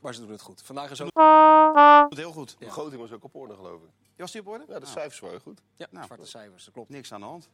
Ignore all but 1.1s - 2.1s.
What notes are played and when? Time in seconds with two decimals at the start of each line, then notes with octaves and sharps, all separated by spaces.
1.18 D#4
1.76 D4